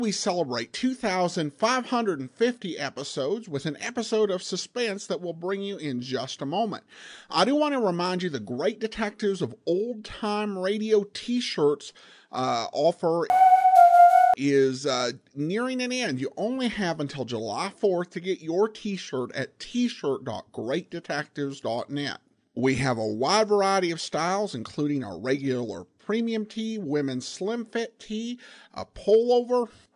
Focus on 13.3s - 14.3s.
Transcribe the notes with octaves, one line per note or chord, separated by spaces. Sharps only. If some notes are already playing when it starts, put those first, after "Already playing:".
Already playing: F#5
F5
F5
F#5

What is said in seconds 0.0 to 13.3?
we celebrate 2,550 episodes with an episode of suspense that we'll bring you in just a moment. I do want to remind you the Great Detectives of Old Time Radio t-shirts uh, offer